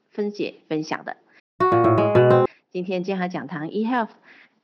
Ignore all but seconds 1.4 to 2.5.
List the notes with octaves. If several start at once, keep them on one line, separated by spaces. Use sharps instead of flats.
F#4
A#2
A2
G#3
B2
C4